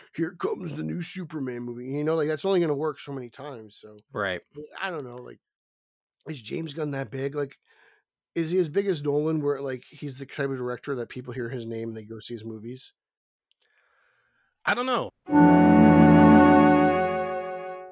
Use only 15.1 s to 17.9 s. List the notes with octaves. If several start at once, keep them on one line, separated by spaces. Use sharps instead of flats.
F2 E3 A3 D4 F#4 G#4 C#5